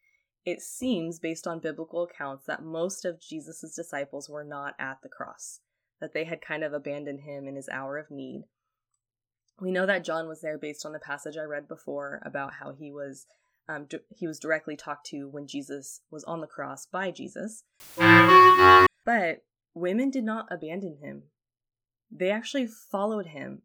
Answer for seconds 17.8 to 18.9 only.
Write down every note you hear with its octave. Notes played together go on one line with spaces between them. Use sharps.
A2 F3 E4
F#4
F#2 F#4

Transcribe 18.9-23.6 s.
But women did not abandon him. They actually followed him.